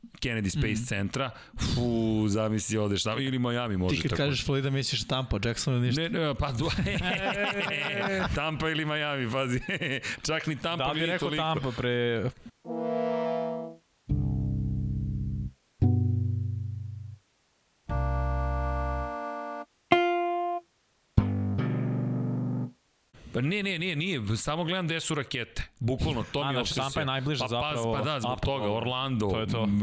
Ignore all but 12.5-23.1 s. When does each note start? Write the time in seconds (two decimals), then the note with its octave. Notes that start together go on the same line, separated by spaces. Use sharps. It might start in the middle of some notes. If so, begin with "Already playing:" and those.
12.67 E3 A#3
14.09 G1 C2 D3
15.82 G2 B2 B3
17.89 C2 A#3 D4
19.92 F4
21.17 G2 B3
21.58 B2 D3 F3 G3